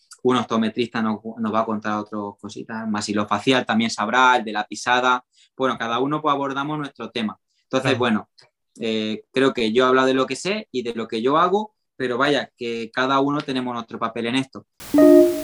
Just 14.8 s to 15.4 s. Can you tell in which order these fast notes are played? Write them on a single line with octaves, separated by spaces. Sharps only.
D4 D#5 F4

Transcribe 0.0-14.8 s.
Un optometrista nos, nos va a contar otras cositas. Más y lo facial también sabrá, el de la pisada. Bueno, cada uno pues abordamos nuestro tema. Entonces, bueno, eh, creo que yo he hablado de lo que sé y de lo que yo hago, pero vaya, que cada uno tenemos nuestro papel en esto.